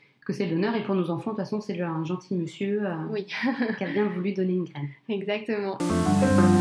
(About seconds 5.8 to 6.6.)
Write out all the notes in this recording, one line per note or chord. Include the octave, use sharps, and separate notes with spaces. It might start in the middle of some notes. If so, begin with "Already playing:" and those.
Already playing: F3 D4
F2 A3
G2 D3
C4
G2
F3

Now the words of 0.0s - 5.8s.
que c'est le donneur et pour nos enfants, de toute façon, c'est un gentil monsieur oui. qui a bien voulu donner une graine. Exactement.